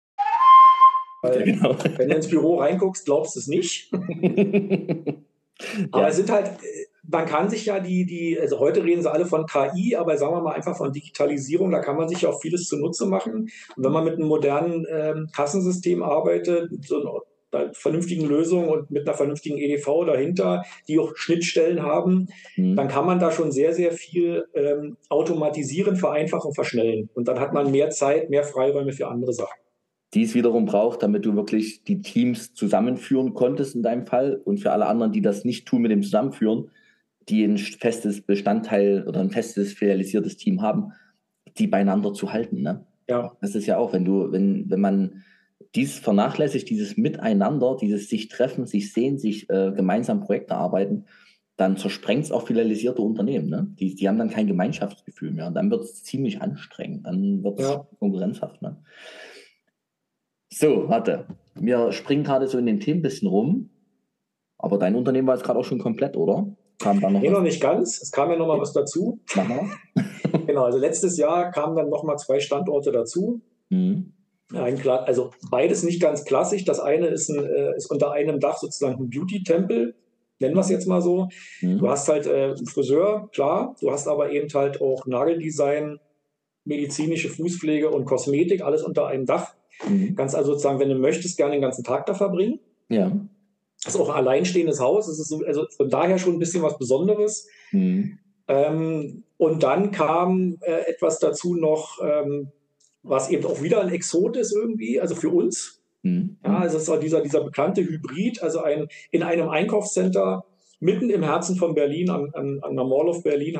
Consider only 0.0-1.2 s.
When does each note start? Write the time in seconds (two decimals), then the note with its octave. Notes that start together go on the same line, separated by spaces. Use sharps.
0.18 G#5
0.25 A5
0.32 A#5
0.38 C6